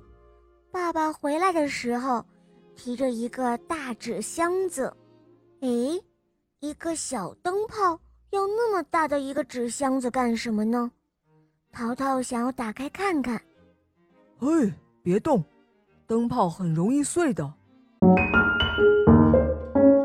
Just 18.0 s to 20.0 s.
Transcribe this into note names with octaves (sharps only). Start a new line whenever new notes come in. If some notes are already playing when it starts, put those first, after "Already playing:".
F#3
D#7
F6
F#7
G#4
D#2
C5
C#4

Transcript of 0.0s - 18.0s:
爸爸回来的时候，提着一个大纸箱子。诶，一个小灯泡要那么大的一个纸箱子干什么呢？淘淘想要打开看看。嘿，别动，灯泡很容易碎的。